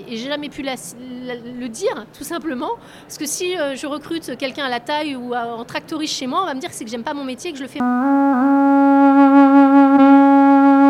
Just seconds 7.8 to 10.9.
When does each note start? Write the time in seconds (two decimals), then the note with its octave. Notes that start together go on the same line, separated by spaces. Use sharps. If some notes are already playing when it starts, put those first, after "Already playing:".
Already playing: B3
8.04 C#4
8.34 B3
8.43 C#4
9.98 C#4